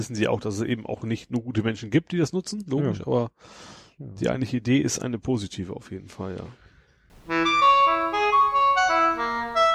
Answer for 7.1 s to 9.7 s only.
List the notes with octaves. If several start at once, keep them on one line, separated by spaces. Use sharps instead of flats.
E3
D6
C#5
E4
G#4
C#6
C#5
F#5
E4
A#3
E5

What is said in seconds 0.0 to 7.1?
wissen sie auch, dass es eben auch nicht nur gute Menschen gibt, die das nutzen, logisch, Ja. aber Ja. die eigentliche Idee ist eine positive auf jeden Fall, ja.